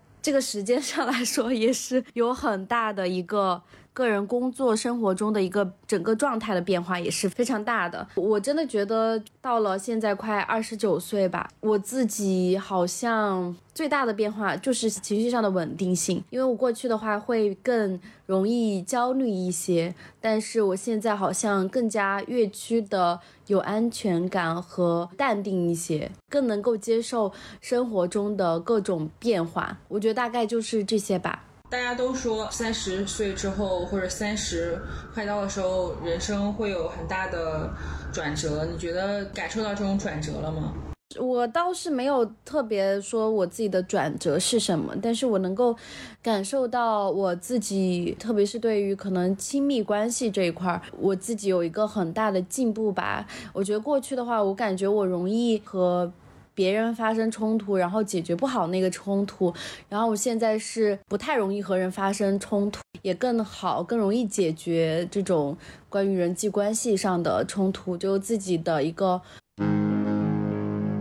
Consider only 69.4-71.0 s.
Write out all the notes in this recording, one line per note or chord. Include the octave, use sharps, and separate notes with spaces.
G#2 D#3
C4
G#2
D#3
G#3
D#3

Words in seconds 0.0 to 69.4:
这个时间上来说也是有很大的一个。个人工作生活中的一个整个状态的变化也是非常大的。我真的觉得到了现在快二十九岁吧，我自己好像最大的变化就是情绪上的稳定性。因为我过去的话会更容易焦虑一些，但是我现在好像更加越趋的有安全感和淡定一些，更能够接受生活中的各种变化。我觉得大概就是这些吧。大家都说三十岁之后或者三十快到的时候，人生会有很大的转折。你觉得感受到这种转折了吗？我倒是没有特别说我自己的转折是什么，但是我能够感受到我自己，特别是对于可能亲密关系这一块，我自己有一个很大的进步吧。我觉得过去的话，我感觉我容易和。别人发生冲突，然后解决不好那个冲突，然后我现在是不太容易和人发生冲突，也更好，更容易解决这种关于人际关系上的冲突，就自己的一个。